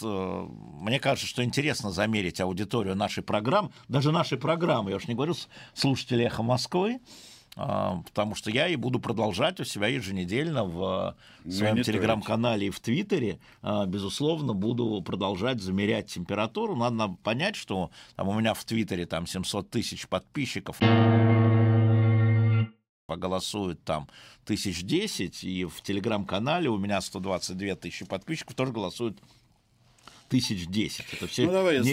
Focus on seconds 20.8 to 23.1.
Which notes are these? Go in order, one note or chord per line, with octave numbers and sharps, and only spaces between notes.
A2 A#3